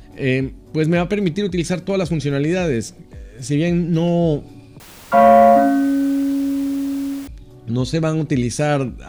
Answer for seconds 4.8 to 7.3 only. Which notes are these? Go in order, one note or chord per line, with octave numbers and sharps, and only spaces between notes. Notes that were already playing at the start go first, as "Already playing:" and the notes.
A3 C#5 F5 B5 C#6 F6
C#4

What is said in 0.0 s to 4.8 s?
eh, pues me va a permitir utilizar todas las funcionalidades. Si bien no,